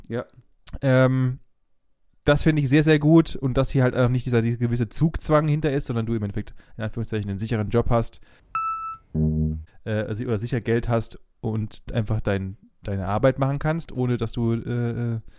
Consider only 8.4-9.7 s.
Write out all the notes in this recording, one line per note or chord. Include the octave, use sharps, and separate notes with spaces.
E6
D#2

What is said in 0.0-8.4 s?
Ja. Ähm, das finde ich sehr, sehr gut und dass hier halt auch nicht dieser, gewisse Zugzwang hinter ist, sondern du im Endeffekt in Anführungszeichen einen sicheren Job hast